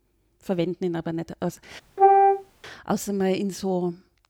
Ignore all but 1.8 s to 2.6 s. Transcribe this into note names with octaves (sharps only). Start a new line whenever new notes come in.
G4